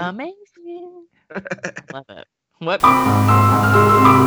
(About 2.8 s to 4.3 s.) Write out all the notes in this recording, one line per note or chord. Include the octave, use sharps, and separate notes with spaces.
C4 B5 D6
G#2
G#2 C6 E6
G#2
F6
G#3 C6 E6
C6 E6
C3
B5 D6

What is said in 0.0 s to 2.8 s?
amazing! Love it. What,